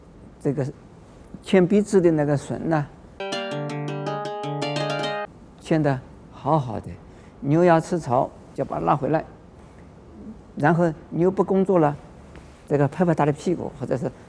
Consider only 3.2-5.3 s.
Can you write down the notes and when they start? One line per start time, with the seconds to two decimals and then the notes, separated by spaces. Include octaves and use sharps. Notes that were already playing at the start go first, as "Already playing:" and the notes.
Already playing: G3 G5
3.32 A#3 D5 F5
3.51 D3
3.69 D3
3.88 G3
4.06 G#3
4.25 G#3
4.43 D3
4.62 D3 D5 F5
4.76 G#3 C5 D#5
4.90 D5 F5
4.99 G#3 C5 D#5